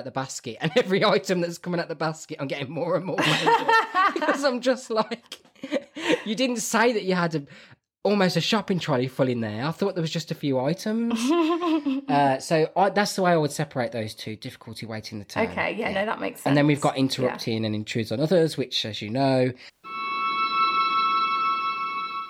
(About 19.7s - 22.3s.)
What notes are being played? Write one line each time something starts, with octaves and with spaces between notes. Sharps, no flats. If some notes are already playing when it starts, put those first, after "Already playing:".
C#6 E6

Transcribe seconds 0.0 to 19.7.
the basket, and every item that's coming out the basket, I'm getting more and more because I'm just like, "You didn't say that you had a." Almost a shopping trolley full in there. I thought there was just a few items. uh, so I, that's the way I would separate those two: difficulty waiting the turn. okay, yeah, no, that makes sense. And then we've got interrupting and intrudes on others, which, as you know,